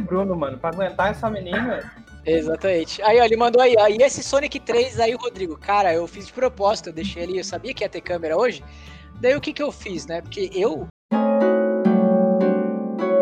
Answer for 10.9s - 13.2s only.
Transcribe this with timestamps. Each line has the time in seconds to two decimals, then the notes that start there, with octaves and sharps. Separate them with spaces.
11.11 A3 C4 C#4 A#4 D#5 G#5
11.40 D#4 E4 F#4 F#6
11.85 F#3 G3 A3 G5 G6
12.40 C4 D4 F#4 G4
12.99 E4 F#4 C#5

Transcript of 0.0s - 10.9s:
Bruno, mano. Pra aguentar essa menina. Exatamente. Aí, ó, ele mandou aí, ó. E esse Sonic 3 aí, Rodrigo? Cara, eu fiz de propósito, eu deixei ali, eu sabia que ia ter câmera hoje. Daí o que que eu fiz, né? Porque eu,